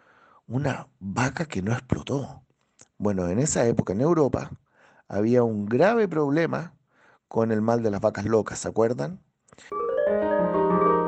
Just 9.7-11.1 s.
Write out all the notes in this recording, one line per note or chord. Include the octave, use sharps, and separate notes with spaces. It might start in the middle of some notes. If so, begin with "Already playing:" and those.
G#4
A#4
C5
D5
G#3 D#5
D#4
D5
F3
D#4 G4
F3 G#4
G#4
D#4 A#4